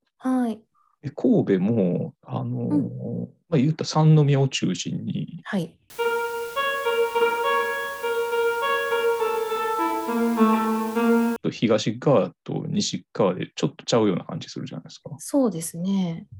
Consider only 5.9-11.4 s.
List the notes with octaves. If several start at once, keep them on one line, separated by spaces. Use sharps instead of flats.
A#4
C#5
A#4
A#4
C#5
A#4
A#4
C#5
A#4
A4
A4
E4
A#3
A3
A#3